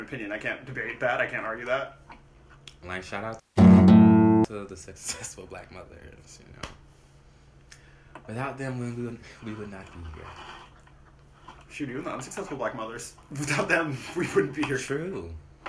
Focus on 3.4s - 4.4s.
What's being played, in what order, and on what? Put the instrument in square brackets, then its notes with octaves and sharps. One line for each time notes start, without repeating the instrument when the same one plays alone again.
[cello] F#2 [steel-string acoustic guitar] A2
[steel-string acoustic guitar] A2